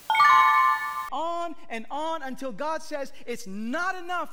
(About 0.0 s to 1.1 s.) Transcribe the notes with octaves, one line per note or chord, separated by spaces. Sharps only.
A5 C6 D6 A6 C#7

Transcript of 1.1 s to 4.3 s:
on and on until God says, It's not enough